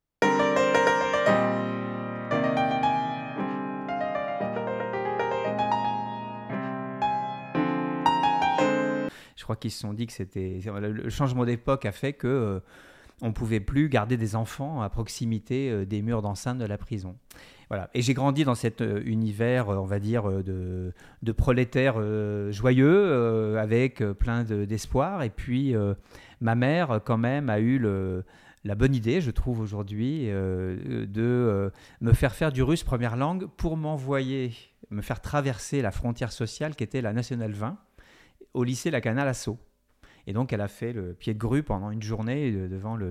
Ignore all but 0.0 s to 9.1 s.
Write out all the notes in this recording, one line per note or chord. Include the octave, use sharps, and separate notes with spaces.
D3 G3 C4 A#4
D5
C5
A#4
A#4
C5
D5
A#2 G3 C4 D#5
C3 D#3 A#3 D5
D#5
G5
G5
G#5
D3 G3 C4
F5
D#5
D5
F5
A#2 G3 A#3 D#5
A#4
C5
A#4
G4
G#4
A#4
C5
A#2 G#3 C4 D#5
G#5
A#5
G#5
C3 G3 C4
G#5
D3 F3 C4
A#5
G#5
G5
D3 G#3 C4 C5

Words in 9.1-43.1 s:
je crois qu'ils se sont dit que c'était... Le changement d'époque a fait que... euh, on pouvait plus garder des enfants à proximité euh, des murs d'enceinte de la prison. Voilà. Et j'ai grandi dans cet euh, univers, euh, on va dire, de, prolétaires joyeux, avec plein de- d'espoir. Et puis, ma mère, quand même, a eu la bonne idée, je trouve aujourd'hui, de me faire faire du russe première langue pour m'envoyer, me faire traverser la frontière sociale qui était la Nationale 20 au lycée La Canale à Sceaux. Et donc, elle a fait le pied de grue pendant une journée euh, devant le